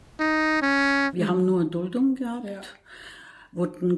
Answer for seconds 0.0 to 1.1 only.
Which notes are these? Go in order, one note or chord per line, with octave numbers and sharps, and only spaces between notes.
D#4
C#4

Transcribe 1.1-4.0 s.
wir mhm. haben nur Duldung gehabt. Ja wurden